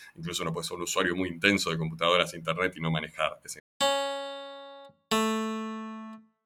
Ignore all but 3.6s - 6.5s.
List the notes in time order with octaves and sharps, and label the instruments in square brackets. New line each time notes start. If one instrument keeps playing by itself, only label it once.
[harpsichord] C#4
A3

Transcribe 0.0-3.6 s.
Incluso uno puede ser un usuario muy intenso de computadoras Internet y no manejar esa